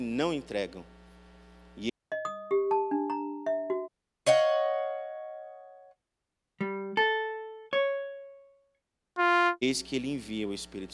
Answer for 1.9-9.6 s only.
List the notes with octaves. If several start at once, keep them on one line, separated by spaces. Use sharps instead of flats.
D#5
D#6
G4
A5
D4
A#5
E5
F#4
C#5 D#5 F5 F#5
G3
A4
C#5
F4